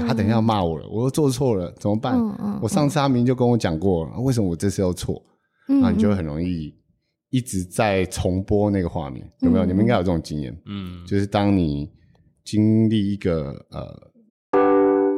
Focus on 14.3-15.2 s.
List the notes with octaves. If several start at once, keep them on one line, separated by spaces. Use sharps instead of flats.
D4 G4 B4 F#5